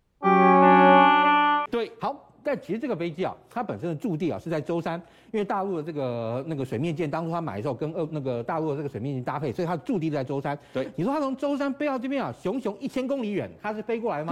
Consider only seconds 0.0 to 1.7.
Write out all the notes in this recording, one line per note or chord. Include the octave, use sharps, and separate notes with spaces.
F#3 C#4 G4
D4
D4